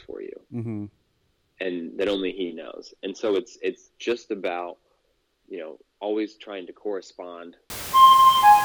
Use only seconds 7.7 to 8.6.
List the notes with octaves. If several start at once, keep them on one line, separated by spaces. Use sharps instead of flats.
C6
C6
C6
G#5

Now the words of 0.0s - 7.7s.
for you, mm-hmm. and that only He knows. And so it's it's just about you know always trying to correspond